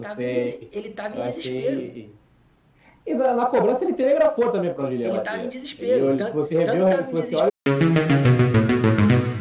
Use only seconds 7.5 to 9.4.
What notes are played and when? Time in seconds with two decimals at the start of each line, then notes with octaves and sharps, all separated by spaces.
7.66 C#3
7.81 E3
7.96 D#3
8.10 C#3
8.25 B2
8.39 B2
8.54 A2
8.69 B2
8.84 A2
8.98 G#2
9.10 B2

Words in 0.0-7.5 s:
tava, em, des- ele tava em desespero. E na, na cobrança ele telegrafou também onde ele ia Ele bater. tava em desespero, Ele- tanto- se você, tanto revê, tava se em você olha o